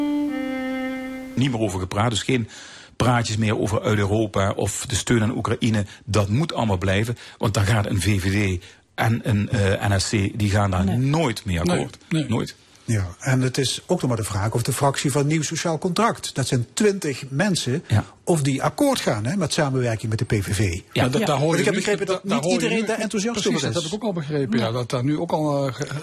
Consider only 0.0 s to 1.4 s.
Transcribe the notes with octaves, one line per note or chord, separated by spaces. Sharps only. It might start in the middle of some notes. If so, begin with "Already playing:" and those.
Already playing: D4
C4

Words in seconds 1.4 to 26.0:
niet meer over gepraat. Dus geen praatjes meer over uit Europa of de steun aan Oekraïne. Dat moet allemaal blijven, want dan gaat een VVD en een eh, NSC, die gaan daar nooit mee akkoord. Nooit. Ja, en het is ook nog maar de vraag of de fractie van Nieuw Sociaal Contract, dat zijn twintig mensen, of die akkoord gaan hè, met samenwerking met de PVV. Ja, dat, daar hoor ik heb begrepen dat daar niet iedereen nu- daar enthousiast Precies, over is. dat heb ik ook al begrepen. Ja. dat daar nu ook al eh, ge-